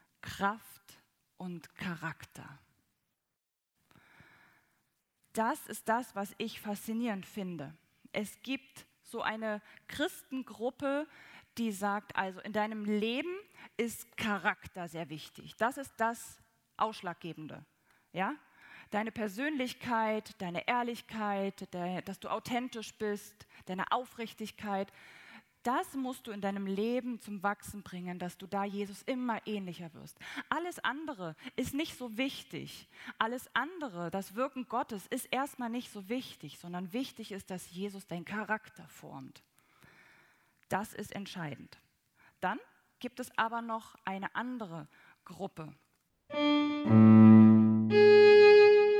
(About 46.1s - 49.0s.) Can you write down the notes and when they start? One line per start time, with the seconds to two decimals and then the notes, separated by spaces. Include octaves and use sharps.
46.32 D4
46.85 A2
47.91 G#4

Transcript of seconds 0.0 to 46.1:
Kraft und Charakter. Das ist das, was ich faszinierend finde. Es gibt so eine Christengruppe, die sagt, also in deinem Leben ist Charakter sehr wichtig. Das ist das Ausschlaggebende. Ja? Deine Persönlichkeit, deine Ehrlichkeit, dass du authentisch bist, deine Aufrichtigkeit, das musst du in deinem Leben zum Wachsen bringen, dass du da Jesus immer ähnlicher wirst. Alles andere ist nicht so wichtig. Alles andere, das Wirken Gottes, ist erstmal nicht so wichtig, sondern wichtig ist, dass Jesus deinen Charakter formt. Das ist entscheidend. Dann gibt es aber noch eine andere Gruppe.